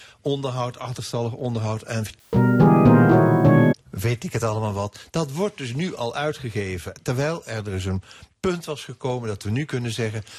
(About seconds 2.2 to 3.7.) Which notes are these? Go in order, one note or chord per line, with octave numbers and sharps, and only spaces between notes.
B2 G3 A#4
D3 E3 G3 G#3 G4 G#4
A#2 D#3 A#3 B3 A#4 C5
E4 F#4 C#5
B2 D#3 G#3 D4 C#5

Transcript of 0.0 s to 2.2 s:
onderhoud, achterstallig onderhoud en